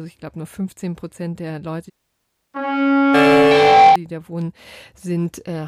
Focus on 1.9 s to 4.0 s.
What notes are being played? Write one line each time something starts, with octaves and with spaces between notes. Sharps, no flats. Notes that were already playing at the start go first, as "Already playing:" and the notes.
C#4
D3
B3 G5